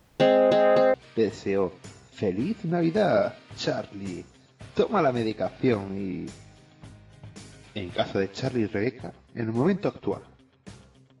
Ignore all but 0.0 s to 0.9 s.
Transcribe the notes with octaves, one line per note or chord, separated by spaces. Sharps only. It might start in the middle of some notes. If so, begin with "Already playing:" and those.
G#3 C4
G#3 C4
C4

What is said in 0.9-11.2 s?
le deseó Feliz Navidad, Charlie. Toma la medicación y... En casa de Charlie y Rebecca, en el momento actual.